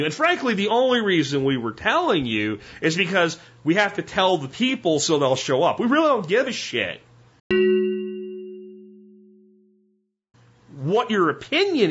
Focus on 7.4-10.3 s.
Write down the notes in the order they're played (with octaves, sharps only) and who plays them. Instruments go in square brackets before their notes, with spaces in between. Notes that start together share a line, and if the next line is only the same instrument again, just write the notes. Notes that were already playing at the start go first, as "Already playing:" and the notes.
[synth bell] G#3 F#4 F7